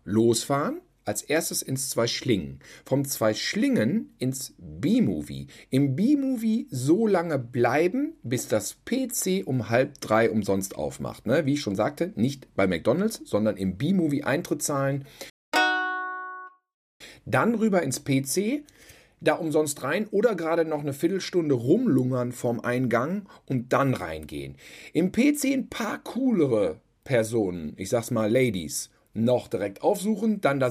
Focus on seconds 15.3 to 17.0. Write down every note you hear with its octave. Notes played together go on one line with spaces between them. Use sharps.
D#4 F#4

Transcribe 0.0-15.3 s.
Losfahren, als erstes ins Zwei Schlingen. Vom Zwei Schlingen ins B-Movie. Im B-Movie so lange bleiben, bis das PC um halb drei umsonst aufmacht. Ne? Wie ich schon sagte, nicht bei McDonalds, sondern im B-Movie Eintritt zahlen.